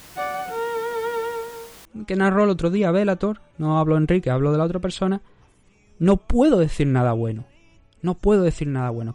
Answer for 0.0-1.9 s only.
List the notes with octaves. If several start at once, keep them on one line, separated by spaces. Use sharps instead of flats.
D5 F#5
A#4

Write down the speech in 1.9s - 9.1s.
que narró el otro día Velator, no hablo Enrique, hablo de la otra persona, no puedo decir nada bueno. No puedo decir nada bueno.